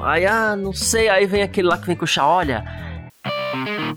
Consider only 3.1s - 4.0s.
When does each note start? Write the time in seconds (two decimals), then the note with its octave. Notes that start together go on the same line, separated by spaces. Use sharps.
3.26 C2 D5
3.53 C3
3.66 G#3
3.79 A#2 D#3